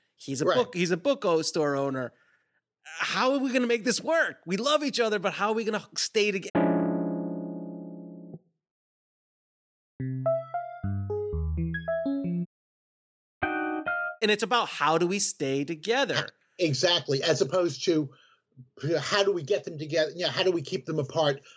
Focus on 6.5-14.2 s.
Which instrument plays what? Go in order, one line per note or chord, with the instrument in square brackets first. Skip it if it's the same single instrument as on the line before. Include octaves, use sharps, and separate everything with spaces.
[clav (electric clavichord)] F3 G#3 C#4 D4 E4
[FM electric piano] C3
E5
F5
G2
G#4
D#2
E3
G#6
E5
C#4
F3
[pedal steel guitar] D4 D#4 F#4 G5
D#5 F5 F6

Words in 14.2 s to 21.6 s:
And it's about how do we stay together? exactly as opposed to how do we get them together Yeah. how do we keep them apart